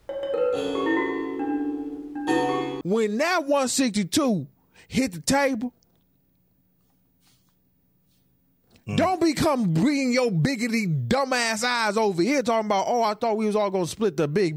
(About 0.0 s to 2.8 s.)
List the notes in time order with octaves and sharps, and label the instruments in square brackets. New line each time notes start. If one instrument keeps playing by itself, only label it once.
[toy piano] C#5
C#5
A#4
B4
[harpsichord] F#2 D3 F#3
[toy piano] G4
E4
F#4
D4
D4
[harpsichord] C#3 F#3 B3 F#4 B4 [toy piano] E4
[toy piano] G4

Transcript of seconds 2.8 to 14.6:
when that 162 hit the table, don't become bringing your biggity dumbass eyes over here talking about. Oh, I thought we was all gonna split the big